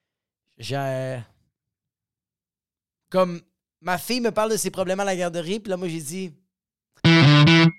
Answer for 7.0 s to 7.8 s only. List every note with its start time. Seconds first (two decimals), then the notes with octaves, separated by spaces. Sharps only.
7.05 E3
7.22 C3
7.26 D3
7.47 E3